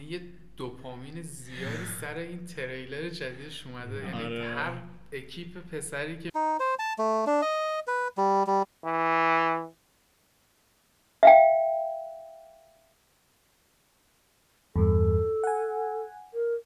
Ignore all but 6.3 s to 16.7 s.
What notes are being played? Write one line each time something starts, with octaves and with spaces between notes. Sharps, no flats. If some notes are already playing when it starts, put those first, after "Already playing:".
D#4
C5
A5
A3
D4
D#5
B4
G3
G3
E3
E5 F5 G5
E2 G2 A4
F#5 G#5
A#4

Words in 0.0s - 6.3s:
یه دوپامین زیادی سر این تریلر جدیدش اومده. یعنی آره. هر اکیپ پسری که